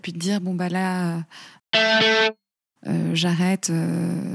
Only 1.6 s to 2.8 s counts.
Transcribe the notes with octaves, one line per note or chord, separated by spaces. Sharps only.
A3
A3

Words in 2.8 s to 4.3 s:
j'arrête